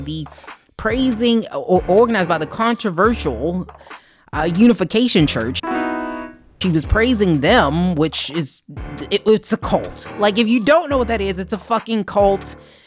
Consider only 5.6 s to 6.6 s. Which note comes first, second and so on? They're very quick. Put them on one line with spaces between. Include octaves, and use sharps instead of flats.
E4 F#4 B3 D#4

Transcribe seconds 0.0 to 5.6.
the praising or organized by the controversial uh, Unification Church.